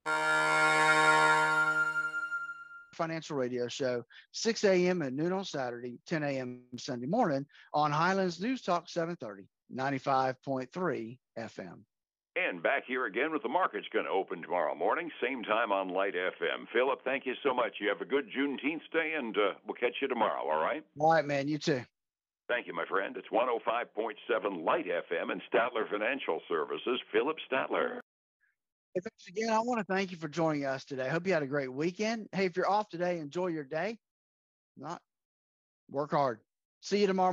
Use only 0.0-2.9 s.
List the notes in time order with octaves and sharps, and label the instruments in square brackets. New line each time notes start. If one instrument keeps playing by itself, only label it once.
[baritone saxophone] D#3 [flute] F6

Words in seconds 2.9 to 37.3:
Financial Radio Show, 6 a.m. and noon on Saturday, 10 a.m. Sunday morning on Highlands News Talk 730, 95.3 FM. And back here again with the markets going to open tomorrow morning, same time on Light FM. Phillip, thank you so much. You have a good Juneteenth day, and uh, we'll catch you tomorrow, all right? All right, man. You too. Thank you, my friend. It's 105.7 Light FM and Statler Financial Services, Phillip Statler. Hey, thanks again. I want to thank you for joining us today. Hope you had a great weekend. Hey, if you're off today, enjoy your day. Not work hard. See you tomorrow